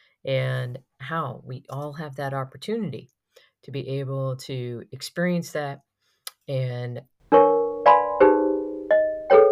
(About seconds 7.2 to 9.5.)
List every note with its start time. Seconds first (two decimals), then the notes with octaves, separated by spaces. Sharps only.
7.32 D4 A#4 B4 C#5 C#6
7.86 B4 D5 F5 G#5 B5 C6
8.20 D#4 G4 G#4 B4 C5
8.91 D#5
9.30 G#4 A4 B4 C#5 G5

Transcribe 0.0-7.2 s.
and how we all have that opportunity to be able to experience that. And